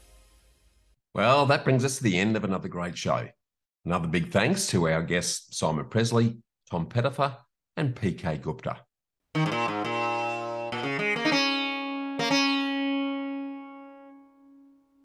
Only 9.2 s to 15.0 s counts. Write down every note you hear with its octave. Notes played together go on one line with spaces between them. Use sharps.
D#3
G#2
A#2
G#2
A#2
A#2
C#3
G#3
A#3
D#4
C#4
A#3
C#4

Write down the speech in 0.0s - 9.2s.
Well, that brings us to the end of another great show. Another big thanks to our guests Simon Pressley, Tom Pettifer, and PK Gupta.